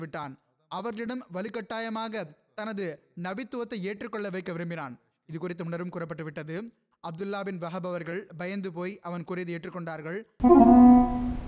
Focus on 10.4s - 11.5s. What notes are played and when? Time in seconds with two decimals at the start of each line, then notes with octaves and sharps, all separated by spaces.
10.44 B3
10.49 F4
10.54 C#4
10.60 A#3
10.65 B3